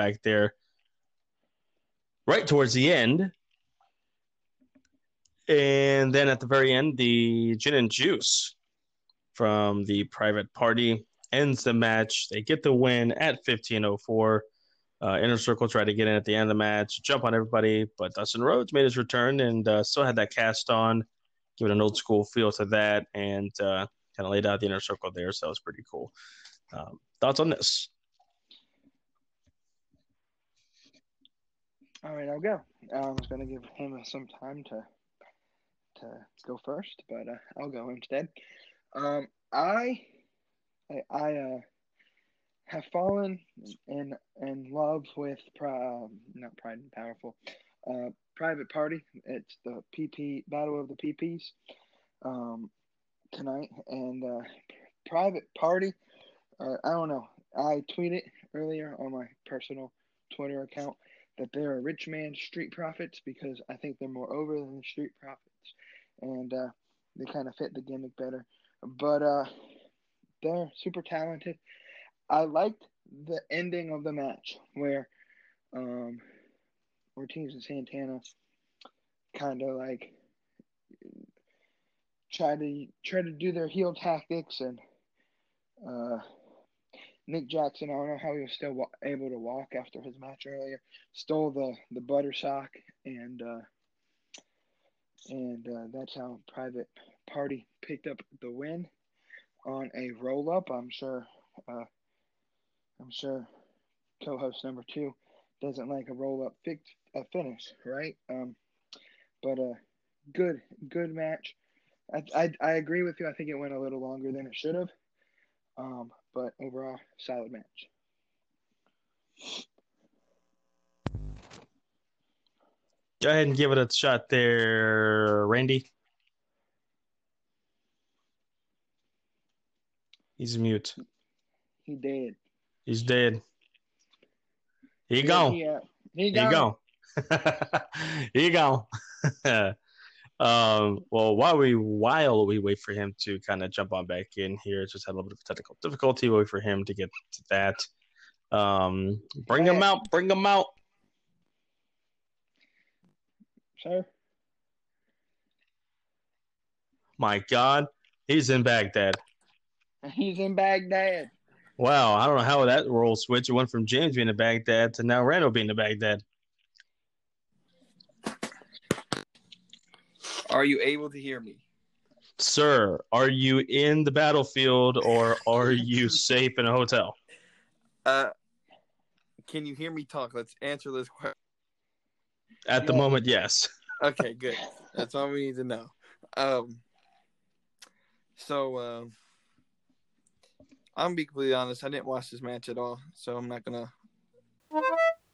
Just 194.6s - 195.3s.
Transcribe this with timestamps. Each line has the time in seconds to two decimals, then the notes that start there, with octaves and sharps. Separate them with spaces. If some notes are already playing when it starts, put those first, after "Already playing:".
194.73 D#4
194.81 C5
194.89 E4
194.97 E5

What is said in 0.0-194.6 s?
back there right towards the end. And then at the very end, the gin and juice from the private party ends the match. They get the win at 1504. Uh, Inner Circle tried to get in at the end of the match, jump on everybody, but Dustin Rhodes made his return and uh, still had that cast on, giving an old school feel to that, and uh, kind of laid out the Inner Circle there. So that was pretty cool. Um, thoughts on this? All right, I'll go. I was going to give him some time to to go first, but uh, I'll go instead. Um, I I, I uh, have fallen in in love with uh, not Pride and Powerful, uh, Private Party. It's the PP Battle of the PPs um, tonight, and uh, Private Party. Uh, I don't know. I tweeted earlier on my personal Twitter account that they're a rich man street profits because I think they're more over than the street profits, and uh, they kind of fit the gimmick better. But uh, they're super talented. I liked the ending of the match where um, Ortiz and Santana kind of like try to try to do their heel tactics and uh, Nick Jackson, I don't know how he was still wa- able to walk after his match earlier. Stole the the butter sock and uh, and uh, that's how Private Party picked up the win on a roll up. I'm sure. Uh, I'm sure co-host number two doesn't like a roll up fi- a finish, right? Um, but uh, good good match. I, I I agree with you. I think it went a little longer than it should have. Um, but overall, solid match. Go ahead and give it a shot there, Randy. He's mute. He dead. He's dead. He go. Yeah, he Here you go. he you go. um, well, while we while we wait for him to kind of jump on back in here, just had a little bit of technical difficulty. Wait for him to get to that. Um, bring him out. Bring him out. Sir. My God, he's in Baghdad. He's in Baghdad. Wow, I don't know how that role switched. It went from James being in Baghdad to now Randall being in Baghdad. Are you able to hear me? Sir, are you in the battlefield or are you safe in a hotel? Uh, can you hear me talk? Let's answer this question. At the Yeah. moment, yes. Okay, good. That's all we need to know. Um, so uh, I'm gonna be completely honest. I didn't watch this match at all, so I'm not gonna